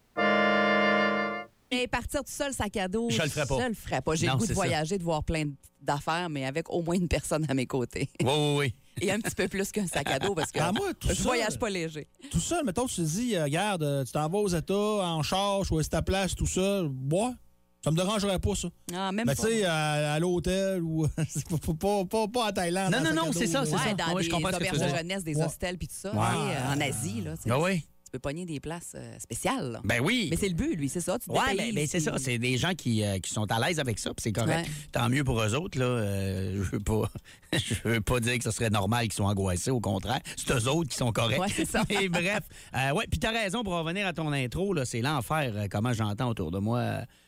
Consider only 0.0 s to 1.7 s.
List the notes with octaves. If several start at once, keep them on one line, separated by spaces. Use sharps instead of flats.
A2 D#3 G#3 F4 D5 F5